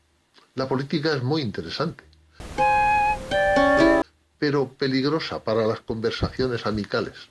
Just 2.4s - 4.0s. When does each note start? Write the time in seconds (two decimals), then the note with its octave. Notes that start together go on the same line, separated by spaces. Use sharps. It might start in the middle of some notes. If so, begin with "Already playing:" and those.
2.58 C5 G#5
3.31 D5 G5
3.56 C#4
3.77 E4 G4 G#4